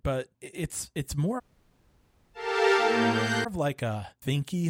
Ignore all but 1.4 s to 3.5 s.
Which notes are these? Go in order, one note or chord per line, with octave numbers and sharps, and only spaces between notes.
G4 A4 A#4 F5 A5
A2 A#3 G6
F#6 G6 A#6 C7